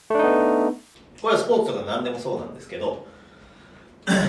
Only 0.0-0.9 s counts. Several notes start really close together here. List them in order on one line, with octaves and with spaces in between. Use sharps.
A3 D4 D#4 B3